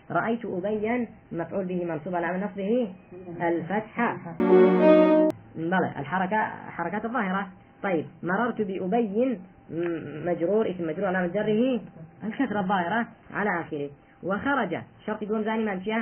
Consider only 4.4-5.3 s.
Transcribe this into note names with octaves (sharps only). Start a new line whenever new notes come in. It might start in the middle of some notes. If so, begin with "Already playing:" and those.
Already playing: F#3 A#3 D4
F#4
D#4